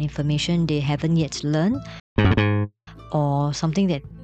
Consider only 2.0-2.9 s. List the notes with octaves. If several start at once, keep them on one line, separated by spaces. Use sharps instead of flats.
G#2
F#2
A2
G#2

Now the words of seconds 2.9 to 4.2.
or something that